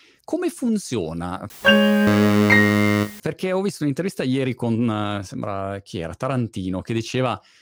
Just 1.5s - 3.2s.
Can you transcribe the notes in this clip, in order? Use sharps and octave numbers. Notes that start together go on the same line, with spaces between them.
G#3 C#5 G6 F7
G#2
A#6 C7